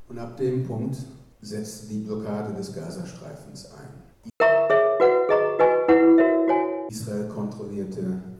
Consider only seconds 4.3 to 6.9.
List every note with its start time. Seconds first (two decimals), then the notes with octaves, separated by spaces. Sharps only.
4.40 A#4 E5 A#5 C#6
4.70 G#4 C#5 E5
5.00 F#4 B4 F#5
5.29 G#4 D#5 A#5 C#6
5.59 F#4 B4 D#5 G#5 C#6
5.88 E4 B4 F#5 C#6
6.18 F#4 A#4 C#5 E5
6.48 F#4 C#5 G#5